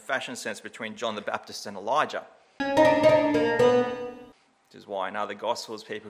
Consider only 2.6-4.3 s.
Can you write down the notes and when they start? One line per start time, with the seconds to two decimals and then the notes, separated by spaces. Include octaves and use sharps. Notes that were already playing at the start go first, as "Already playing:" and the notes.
Already playing: C#4
2.77 D#4
2.85 D4
3.03 D#4
3.09 D4
3.34 A#3
3.59 B3